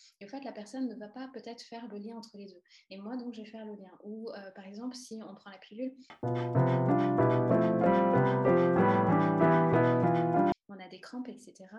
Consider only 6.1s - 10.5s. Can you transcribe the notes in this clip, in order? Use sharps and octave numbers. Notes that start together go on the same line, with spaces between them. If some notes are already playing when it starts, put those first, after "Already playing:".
B2 B3 F4
C3 F3 B3
G3 D4 F4
B2 B3 E4 G4
F3 A3 C4 E4
G3 C4 F4
C3 G3 B3
F3 C4 G4
A2 G3 B3
E3 G3 D4 G4
E3 B3 E4 G4
B2 B3 E4
E3 B3 F4
G3 D4 F4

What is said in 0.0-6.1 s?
Et en fait, la personne ne va pas peut-être faire le lien entre les deux. Et moi, donc, je vais faire le lien. Ou, euh, par exemple, si on prend la pilule,